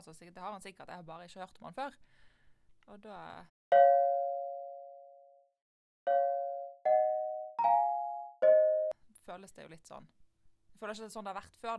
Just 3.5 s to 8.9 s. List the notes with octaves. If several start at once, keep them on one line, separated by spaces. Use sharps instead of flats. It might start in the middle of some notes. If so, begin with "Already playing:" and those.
C#5 F5
C#5 F5
D#5 F#5
A#5
F5 G#5
C5 D#5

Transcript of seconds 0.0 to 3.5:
Altså, det har han sikkert, jeg har bare ikke hørt om han før. Og da